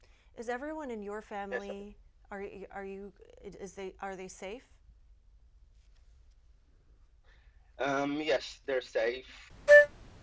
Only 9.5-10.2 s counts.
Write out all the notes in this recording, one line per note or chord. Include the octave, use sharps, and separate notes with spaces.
D5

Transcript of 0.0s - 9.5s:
Is everyone in your family yes, are are you is they are they safe? Um, yes, they're safe.